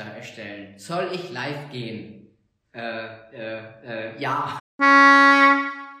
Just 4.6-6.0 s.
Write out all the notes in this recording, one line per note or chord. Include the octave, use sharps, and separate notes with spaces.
C#4